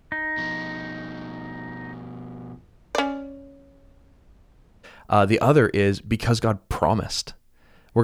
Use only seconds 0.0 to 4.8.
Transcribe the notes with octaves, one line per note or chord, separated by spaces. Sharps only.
D#4
B2 F3
C#4 D5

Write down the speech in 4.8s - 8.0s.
Uh, the other is because God promised. We're